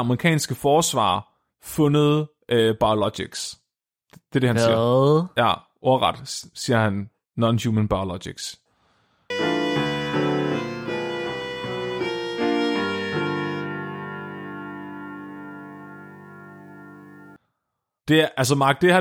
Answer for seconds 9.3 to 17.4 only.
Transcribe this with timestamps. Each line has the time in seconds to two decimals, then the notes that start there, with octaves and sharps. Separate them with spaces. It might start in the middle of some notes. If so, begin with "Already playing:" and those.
Already playing: G2 B4
9.39 E3 A3 D4 F4
9.76 D2
10.13 D3 F#3 A3 C4
10.51 A#2 C5
10.88 F3 G#3 B4
11.26 C2
11.64 B2 F#3
12.01 F3 A#4
12.38 A#3 D4 F4
12.75 G2
13.12 D3 F3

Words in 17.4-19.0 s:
Det er, altså Mark, det her